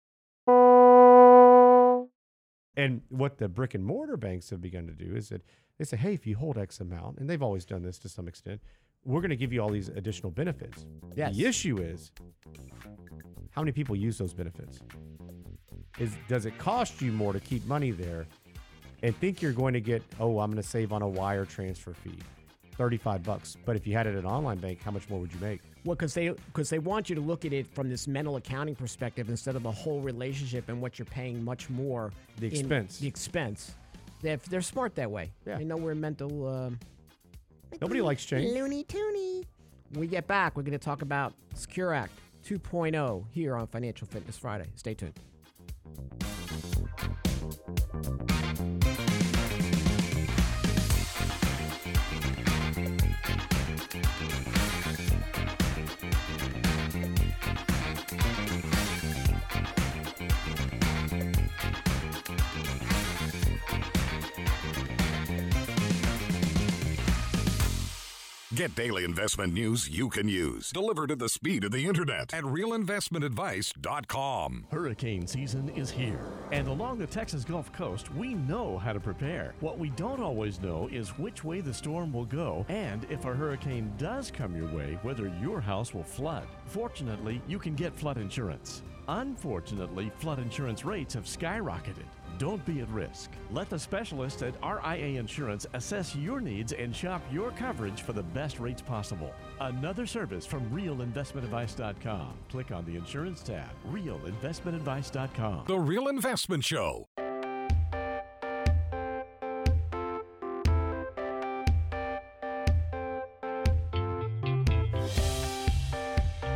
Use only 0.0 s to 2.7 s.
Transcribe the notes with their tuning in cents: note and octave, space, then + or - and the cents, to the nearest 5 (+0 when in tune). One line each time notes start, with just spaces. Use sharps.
B3 +5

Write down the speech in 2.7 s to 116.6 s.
And what the brick and mortar banks have begun to do is that they say, hey, if you hold X amount, and they've always done this to some extent, we're going to give you all these additional benefits. Yes. The issue is, how many people use those benefits? Is does it cost you more to keep money there, and think you're going to get? Oh, I'm going to save on a wire transfer fee. 35 bucks. But if you had it at an online bank, how much more would you make? Well, because they because they want you to look at it from this mental accounting perspective instead of the whole relationship and what you're paying much more. The expense. the expense. They're, they're smart that way. Yeah. They know we're mental. Um, Nobody likes change. Looney Tooney. When we get back, we're going to talk about Secure Act 2.0 here on Financial Fitness Friday. Stay tuned. Get daily investment news you can use, delivered at the speed of the internet at realinvestmentadvice.com. Hurricane season is here, and along the Texas Gulf Coast, we know how to prepare. What we don't always know is which way the storm will go, and if a hurricane does come your way, whether your house will flood. Fortunately, you can get flood insurance. Unfortunately, flood insurance rates have skyrocketed. Don't be at risk. Let the specialists at RIA Insurance assess your needs and shop your coverage for the best rates possible. Another service from realinvestmentadvice.com. Click on the insurance tab, realinvestmentadvice.com. The Real Investment Show.